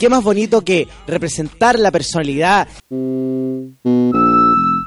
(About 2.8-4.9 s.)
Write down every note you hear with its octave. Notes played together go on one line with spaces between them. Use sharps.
C3
B2
A#1 E6
F1